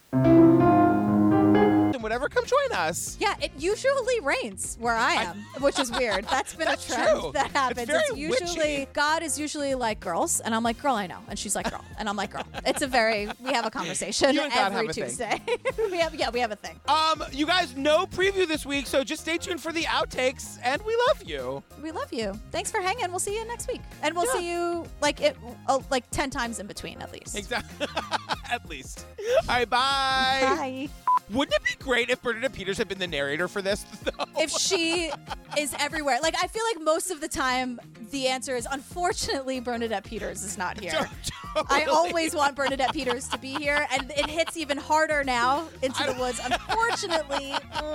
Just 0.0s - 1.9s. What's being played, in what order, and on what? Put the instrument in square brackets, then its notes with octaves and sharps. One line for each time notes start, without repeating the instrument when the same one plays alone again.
[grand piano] C3
E4
F3
G#2 F4
G#3
G#2
G#2 G4
G#2 G#4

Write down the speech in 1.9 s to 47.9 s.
and whatever. Come join us. Yeah, it usually rains where I am, which is weird. That's been That's a trend true. that happens. It's very usually witchy. God is usually like girls, and I'm like, girl, I know, and she's like, girl, and I'm like, girl. It's a very we have a conversation You and God every have a thing. Tuesday. we have yeah, we have a thing. Um, you guys, no preview this week, so just stay tuned for the outtakes, and we love you. We love you. Thanks for hanging. We'll see you next week, and we'll see you like it oh, like ten times in between at least. Exactly. At least. All right, bye. Bye. Wouldn't it be great if Bernadette Peters had been the narrator for this? Though? if she is everywhere. Like I feel like most of the time the answer is unfortunately Bernadette Peters is not here. I always want Bernadette Peters to be here and it hits even harder now into the woods. Unfortunately,